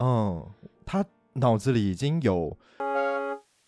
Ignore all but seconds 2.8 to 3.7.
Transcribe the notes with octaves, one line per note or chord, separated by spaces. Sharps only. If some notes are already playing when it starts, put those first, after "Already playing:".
Already playing: C#4 G#4
C#5 F5